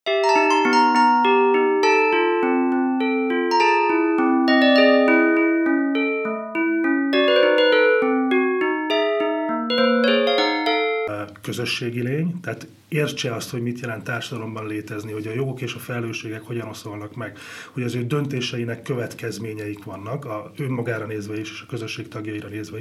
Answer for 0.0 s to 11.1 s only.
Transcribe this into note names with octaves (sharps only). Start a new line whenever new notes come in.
G4 E5
A#5
A5
D#4
C6
B3
A#5
B3 A#5
G4
D#4
A4 A5
F4
C4
C4
A4
F4
A#5
G#4 A5
E4
C4
C4 D#5
D5
G#4 D#5
E4
E4
C#4
A4
A3
E4
C#4
F#4 D5
B4
C5
D#4
B4
A4
C4
F#4
D#4
G#4 E5
D#4
A#3
B4
A#3 C5
C#5
G#4 C5
F5
D#4 F#5
A4 F5